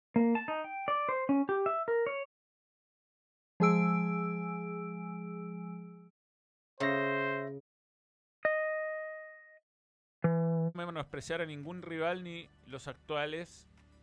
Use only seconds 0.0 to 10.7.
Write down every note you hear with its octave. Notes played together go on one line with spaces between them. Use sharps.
A#3
A5
D#4
G5
D5
C5
C#4
G4
E5
A#4
C#5
F3 G#3 G#4 G#5 E6 D7
C#3 C5 C#5 E5 A#6
D#5
E3